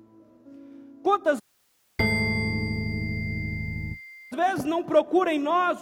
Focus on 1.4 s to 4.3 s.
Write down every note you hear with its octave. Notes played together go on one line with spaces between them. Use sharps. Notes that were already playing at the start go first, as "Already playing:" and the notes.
D#1 G#2 A3 C7